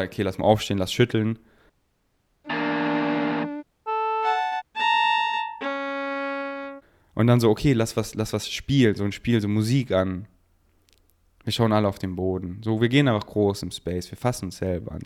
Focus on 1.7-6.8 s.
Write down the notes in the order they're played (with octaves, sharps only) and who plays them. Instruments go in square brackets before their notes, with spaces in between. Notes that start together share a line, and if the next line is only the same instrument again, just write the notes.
[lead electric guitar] E2 A#3 [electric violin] D4
[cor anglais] A4
[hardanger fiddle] F#5 A5
[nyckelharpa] A5 A#5
C#4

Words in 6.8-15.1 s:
Und dann so, okay, lass was, lass was spielen, so ein Spiel, so Musik an. Wir schauen alle auf den Boden. So, wir gehen einfach groß im Space, wir fassen uns selber an.